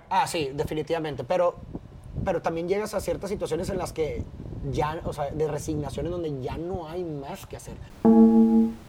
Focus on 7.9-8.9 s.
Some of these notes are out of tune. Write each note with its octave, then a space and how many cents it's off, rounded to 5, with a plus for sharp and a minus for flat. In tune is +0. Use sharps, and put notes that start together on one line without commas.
A3 +40 E4 +0 G#5 +0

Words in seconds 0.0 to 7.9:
no- Ah, sí, definitivamente. Pero, pero también llegas a ciertas situaciones en las que ya, o sea, de resignación en donde ya no hay más que hacer.